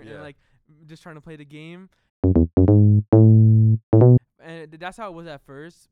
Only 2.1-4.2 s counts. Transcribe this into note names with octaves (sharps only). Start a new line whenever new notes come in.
F#2
E2
F#2
G#2
A2
A2
B2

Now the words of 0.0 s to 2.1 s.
or, Yeah. and like just trying to play the game.